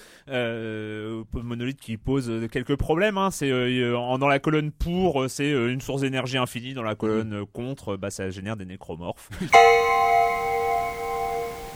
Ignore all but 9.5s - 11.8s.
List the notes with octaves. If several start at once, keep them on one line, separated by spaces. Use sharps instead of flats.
A#4 F5 G5 C6 C7 C#7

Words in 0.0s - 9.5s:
euh, monolithes qui posent quelques problèmes. Hein, c'est euh, dans la colonne pour, euh, c'est une source d'énergie infinie, dans la colonne euh, contre, bah ça génère des nécromorphes.